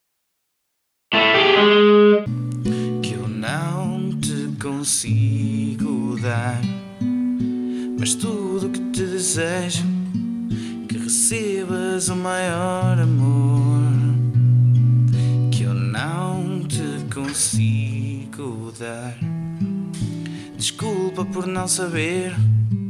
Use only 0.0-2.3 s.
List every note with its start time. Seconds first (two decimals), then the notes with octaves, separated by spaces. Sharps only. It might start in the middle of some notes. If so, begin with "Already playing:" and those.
1.13 A2 A3
1.34 G4 G#4
1.56 G#3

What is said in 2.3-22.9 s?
que eu não te consigo dar. Mas tudo que te desejo que recebas o maior amor que eu não te consigo dar. Desculpa por não saber,